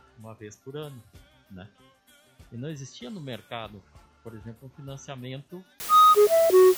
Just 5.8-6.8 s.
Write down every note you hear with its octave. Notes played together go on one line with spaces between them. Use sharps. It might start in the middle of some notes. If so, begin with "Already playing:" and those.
D#6
G#4
E5
F#4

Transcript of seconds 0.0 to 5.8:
uma vez por ano, né? E não existia no mercado, por exemplo, um financiamento